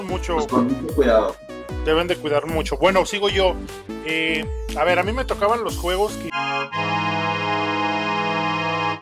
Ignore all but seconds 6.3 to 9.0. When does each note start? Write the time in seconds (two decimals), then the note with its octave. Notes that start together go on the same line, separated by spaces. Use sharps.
6.31 C#3 A#3 G#5 C6 F6
6.72 G#2 E3 G#5 A#5 C6